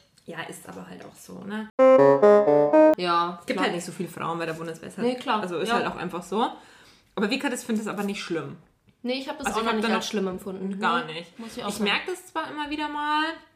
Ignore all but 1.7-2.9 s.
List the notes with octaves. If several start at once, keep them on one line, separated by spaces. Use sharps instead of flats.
C4
C#3
G#3
D3
D#4